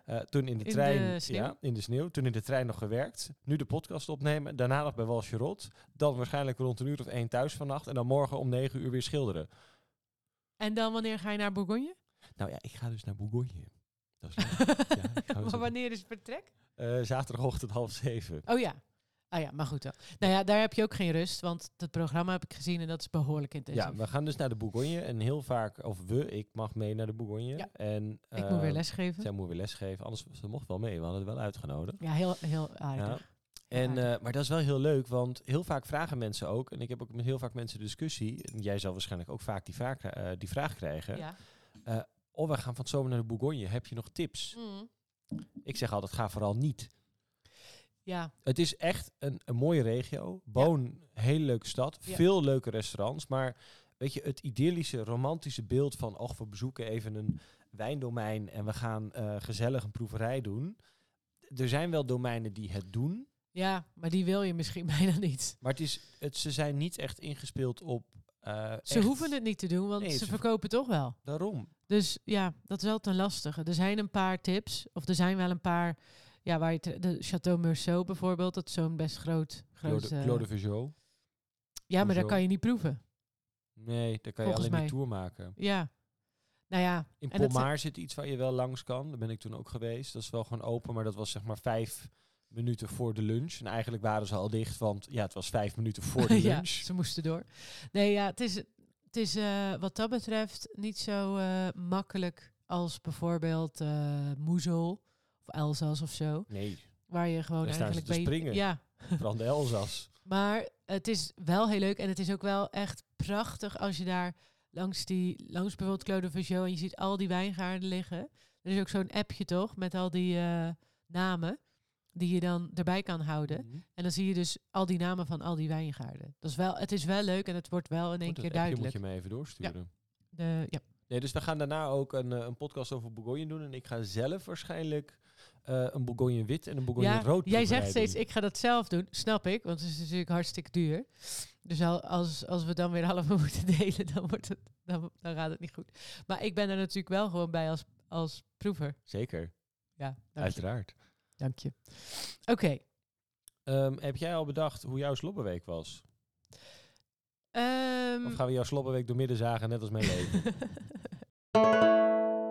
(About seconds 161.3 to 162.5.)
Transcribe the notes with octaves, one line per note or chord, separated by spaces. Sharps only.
A3
C#5
B4
E4